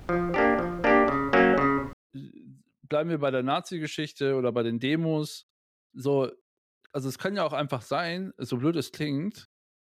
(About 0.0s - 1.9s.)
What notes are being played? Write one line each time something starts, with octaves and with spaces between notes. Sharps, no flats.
F3
A#3 D4 G4
F3
A#3 D4 G4
C#3
F#3 A#3 C#4
C#3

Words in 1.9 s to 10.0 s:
äh, bleiben wir bei der Nazi-Geschichte oder bei den Demos. So also, es kann ja auch einfach sein, so blöd es klingt,